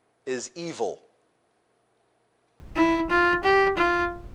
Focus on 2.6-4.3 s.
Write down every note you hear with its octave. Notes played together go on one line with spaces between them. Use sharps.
E4
F4
G4
F4